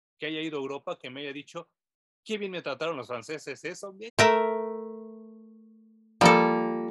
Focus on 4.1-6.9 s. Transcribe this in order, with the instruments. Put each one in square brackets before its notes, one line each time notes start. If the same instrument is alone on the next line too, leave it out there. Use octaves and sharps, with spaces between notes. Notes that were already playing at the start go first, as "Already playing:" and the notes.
[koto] A3 A#4 E5
[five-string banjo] F3 A#3 [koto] G3 A4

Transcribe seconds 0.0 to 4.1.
que haya ido a Europa que me haya dicho, qué bien me trataron los franceses, eso, ¿eh?